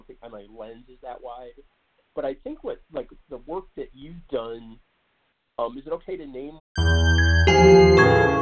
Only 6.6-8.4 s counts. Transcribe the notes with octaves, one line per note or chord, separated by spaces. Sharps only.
E2 G6
G#6
D#2 F3 G4 G#5 C7
A2 C#3 B4 C#6 G#6